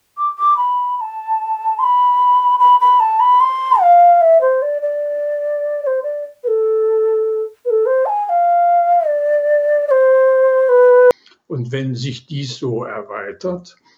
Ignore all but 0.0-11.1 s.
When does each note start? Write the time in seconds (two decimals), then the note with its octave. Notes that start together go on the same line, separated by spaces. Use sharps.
0.17 D6
0.38 D6
0.57 B5
0.97 B5
1.01 A5
1.79 C6
1.83 B5
2.60 B5
2.80 B5
3.00 A5
3.20 B5
3.40 C6
3.81 F5
4.21 E5
4.41 C5
4.62 D5
4.82 D5
5.83 D5
5.87 C5
6.03 D5
6.44 B4
6.48 A4
7.65 B4
7.70 A4
7.86 C5
8.06 A5
8.09 G#5
8.26 G#5
8.29 F5
9.07 D5
9.88 D5
9.91 C5
10.69 B4